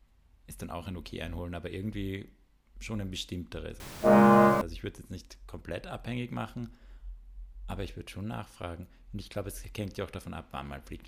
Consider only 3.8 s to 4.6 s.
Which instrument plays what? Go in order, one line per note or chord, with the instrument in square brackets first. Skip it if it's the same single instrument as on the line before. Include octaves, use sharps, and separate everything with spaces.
[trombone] A#2 [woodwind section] C#3 G#3 [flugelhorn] D#5